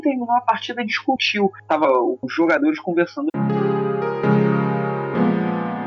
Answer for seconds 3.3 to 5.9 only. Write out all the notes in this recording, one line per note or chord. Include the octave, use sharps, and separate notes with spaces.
C#3 F3 G#3
G#4
G4
G#4
A#4
C#3 F3 G#3
A#2 F3 G#3 B3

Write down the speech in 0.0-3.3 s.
terminou a partida, discutiu. Tava os jogadores conversando,